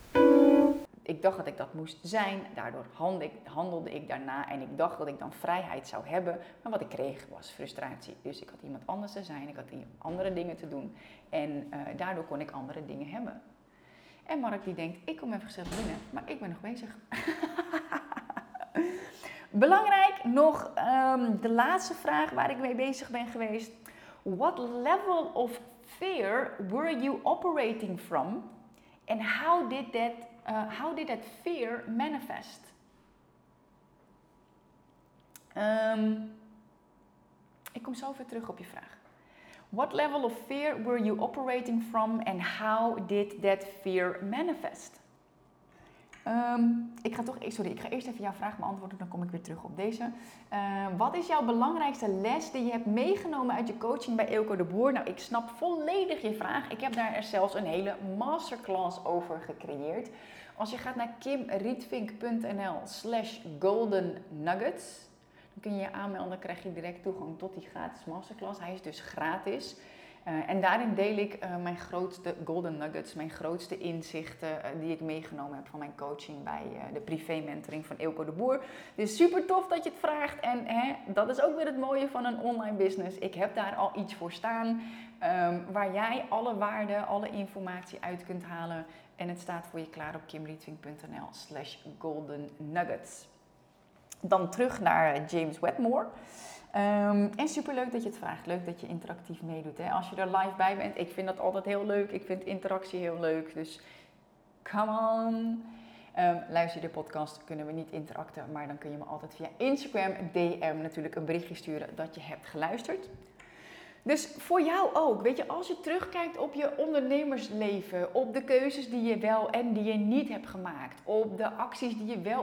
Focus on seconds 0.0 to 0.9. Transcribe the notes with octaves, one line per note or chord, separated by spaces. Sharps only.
C#4 D4 E4 B4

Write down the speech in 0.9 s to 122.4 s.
ik dacht dat ik dat moest zijn. Daardoor handelde ik daarna en ik dacht dat ik dan vrijheid zou hebben. Maar wat ik kreeg was frustratie. Dus ik had iemand anders te zijn, ik had andere dingen te doen. En uh, daardoor kon ik andere dingen hebben. En Mark die denkt, ik kom even gezellig binnen, maar ik ben nog bezig. Belangrijk nog um, de laatste vraag waar ik mee bezig ben geweest. What level of fear were you operating from? And how did that uh, how did that fear manifest? Um, ik kom zo weer terug op je vraag. What level of fear were you operating from and how did that fear manifest? Um, ik ga toch, sorry, ik ga eerst even jouw vraag beantwoorden, dan kom ik weer terug op deze. Uh, wat is jouw belangrijkste les die je hebt meegenomen uit je coaching bij Eelco de Boer? Nou, ik snap volledig je vraag. Ik heb daar zelfs een hele masterclass over gecreëerd. Als je gaat naar kimrietvink.nl slash golden nuggets, dan kun je je aanmelden, dan krijg je direct toegang tot die gratis masterclass. Hij is dus gratis. Uh, en daarin deel ik uh, mijn grootste golden nuggets, mijn grootste inzichten uh, die ik meegenomen heb van mijn coaching bij de privé mentoring van Eelco de Boer. Dus super tof dat je het vraagt en hè, dat is ook weer het mooie van een online business. Ik heb daar al iets voor staan um, waar jij alle waarde, alle informatie uit kunt halen en het staat voor je klaar op kimrietwing.nl slash golden nuggets. Dan terug naar James Wedmore. Um, en superleuk dat je het vraagt. Leuk dat je interactief meedoet. Hè? Als je er live bij bent, ik vind dat altijd heel leuk. Ik vind interactie heel leuk. Dus come on. Um, luister de podcast, kunnen we niet interacten, maar dan kun je me altijd via Instagram, DM natuurlijk een berichtje sturen dat je hebt geluisterd. Dus voor jou ook, weet je, als je terugkijkt op je ondernemersleven, op de keuzes die je wel en die je niet hebt gemaakt, op de acties die je wel